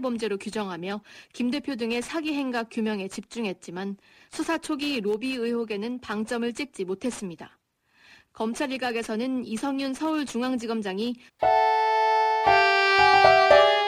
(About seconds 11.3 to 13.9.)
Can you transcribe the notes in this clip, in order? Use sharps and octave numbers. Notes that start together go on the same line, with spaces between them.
A4 E5 F#5
G4 F5 G5
F#5 G#5
G5
E5 F#5
G#4 D5 E5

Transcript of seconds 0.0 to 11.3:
범죄로 규정하며 김 대표 등의 사기 행각 규명에 집중했지만 수사 초기 로비 의혹에는 방점을 찍지 못했습니다. 검찰 일각에서는 이성윤 서울중앙지검장이